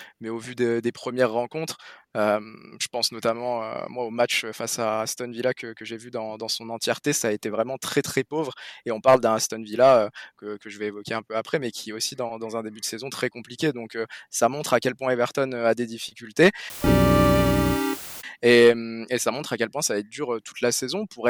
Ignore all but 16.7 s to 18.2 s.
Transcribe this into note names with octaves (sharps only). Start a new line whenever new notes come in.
B1 F2 C#4 D#4 G4 D5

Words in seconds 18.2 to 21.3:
et, et ça montre à quel point ça va être dur euh, toute la saison pour